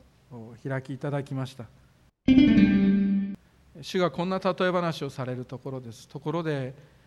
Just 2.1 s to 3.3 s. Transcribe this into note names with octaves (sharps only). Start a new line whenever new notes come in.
C4
D4
A3
G3